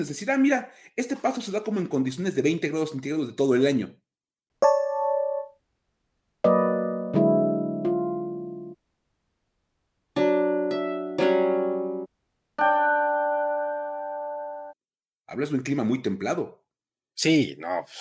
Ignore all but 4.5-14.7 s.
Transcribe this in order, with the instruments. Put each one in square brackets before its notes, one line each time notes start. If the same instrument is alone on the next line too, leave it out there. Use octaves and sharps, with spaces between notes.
[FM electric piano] C#5 D5 A5
[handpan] F#3 A#3 B4 D5 D#5
D3 F#3 G#3 E4
F4
[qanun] F#3 D4
E5
F#3 G3 C#4 F#5
[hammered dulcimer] D4 G5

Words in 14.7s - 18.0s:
hablas de un clima muy templado. Sí, no.